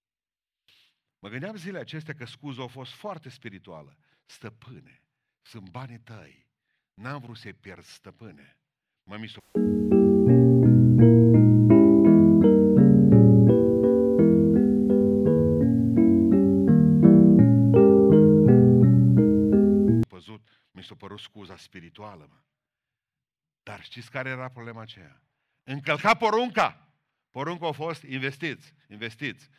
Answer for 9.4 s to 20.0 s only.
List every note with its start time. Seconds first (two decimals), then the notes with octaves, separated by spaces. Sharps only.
9.55 G3 A#3 D#4 G#4
9.91 G3 A#3 E4 G4
10.27 B2 A#3 C#4 G4
10.63 B2 G#3 B3 D#4
10.98 A#2 A#3 E4 A#4
11.34 A#2 G#3 D#4
11.70 G#3 C#4 E4 G4
12.05 E3 G#3 B3 E4
12.41 G3 A#3 D#4 A#4
12.76 C#3 G3 A#3 C#4 G#4
13.12 A#2 G3 C#4 G#4
13.47 A#3 E4 G4 B4
13.83 A#3 C#4 G4 B4
14.18 E3 G#3 B3 E4 A#4
14.54 G#3 B3 G4
14.89 G#3 B3 G4 B4
15.25 D#3 A#3 E4 G#4 B4
15.61 A#2 A#3 C#4
15.96 G3 A#3 C#4 E4
16.32 G3 C#4 G4
16.68 D#3 G3 A#3
17.03 E3 G3 A#3 E4
17.39 A#2 G#3 C#4
17.74 G#3 C#4 G4 A#4
18.10 D#3 G#3 D#4 A#4
18.46 B2 G#3 B3 G4
18.81 B2 G3 C#4
19.17 G#3 D#4 A#4
19.53 G#3 B3 G4
19.88 A#2 A#3 E4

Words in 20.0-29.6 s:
păzut, mi s-a părut scuza spirituală, mă. Dar știți care era problema aceea? Încălca porunca. Porunca a fost investiți, investiți,